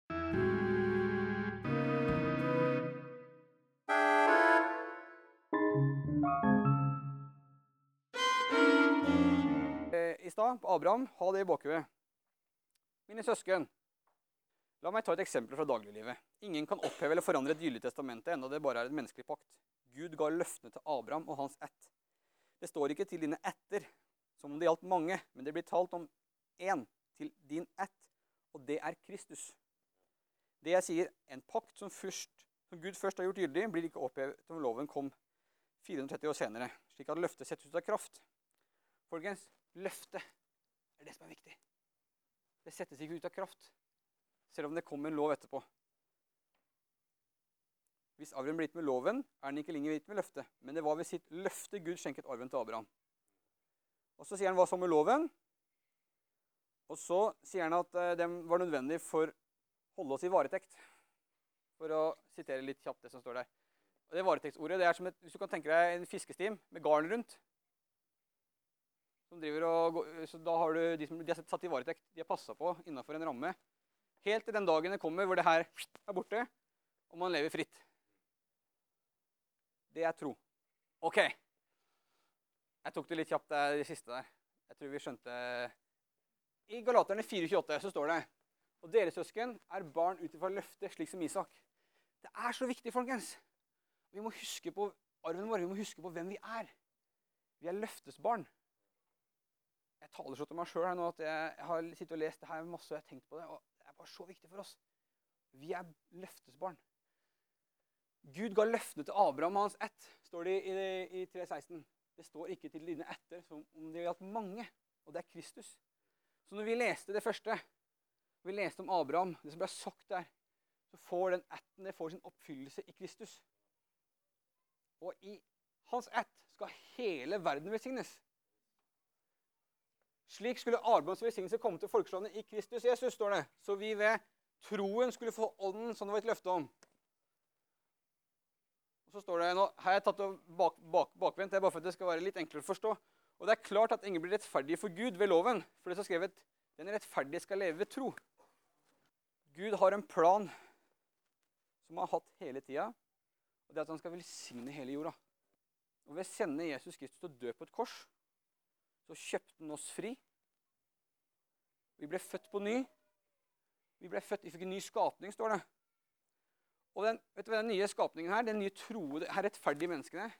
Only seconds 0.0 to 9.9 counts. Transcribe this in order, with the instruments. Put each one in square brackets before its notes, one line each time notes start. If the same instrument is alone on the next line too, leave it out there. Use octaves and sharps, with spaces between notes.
[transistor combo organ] E2 E4
[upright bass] D1 [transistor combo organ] G3 G#3 [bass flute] F#4
[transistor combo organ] C#3 B3 D#4 [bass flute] A#3
[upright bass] E3
[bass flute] B4
[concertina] D4 G#4 E5 G5
E4 F4 A4 B4 C#5
[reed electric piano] D#4 G#4 B5 C6 A6
C#3
D#2 D4
F5 C#6 D#6
C#2 G#3 C4 A5 G#6
C#3 E6
[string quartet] B4 C6 G6
C#4 D4 E4 A#4
F2 C#4 D4
D#2